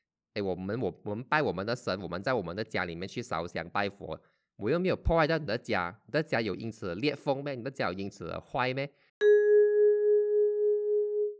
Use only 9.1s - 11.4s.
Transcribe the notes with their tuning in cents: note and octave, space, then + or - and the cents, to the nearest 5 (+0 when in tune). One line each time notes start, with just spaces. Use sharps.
G#4 +10